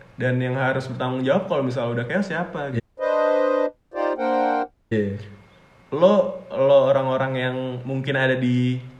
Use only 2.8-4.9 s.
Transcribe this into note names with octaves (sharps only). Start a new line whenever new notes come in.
D4 B4 C5 D#5
D#4 F4 G4 C5 D5
A#3 D4 A#4 C5 F#5 G5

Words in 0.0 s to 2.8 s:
dan yang harus bertanggung jawab kalau misalnya udah chaos siapa gitu.